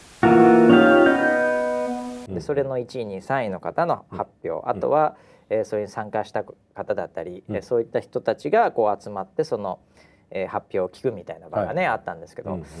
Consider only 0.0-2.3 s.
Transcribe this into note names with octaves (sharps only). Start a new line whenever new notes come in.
E3 A#3 F4 F#4
C#4 D#4 F4 G4 F5
B3 D#5 G6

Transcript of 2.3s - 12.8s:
でそれの1位2位3位の方の発表、うん、あとは、えー、それに参加した方だったり、うん、そういった人たちがこう集まってその、えー、発表を聞くみたいな場がね、はい、あったんですけど、うんうん、